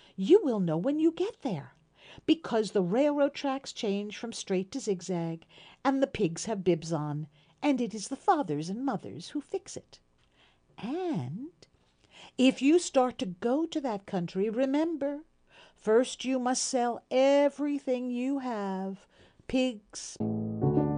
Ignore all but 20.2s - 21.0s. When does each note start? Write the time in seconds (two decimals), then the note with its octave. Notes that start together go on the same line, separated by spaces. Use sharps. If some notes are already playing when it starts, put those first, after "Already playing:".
Already playing: A1 A2 E3 G#4
20.61 D2 D3 F#4
20.77 D4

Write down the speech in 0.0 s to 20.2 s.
you will know when you get there, because the railroad tracks change from straight to zigzag, and the pigs have bibs on, and it is the fathers and mothers who fix it. And if you start to go to that country, remember, first you must sell everything you have pigs,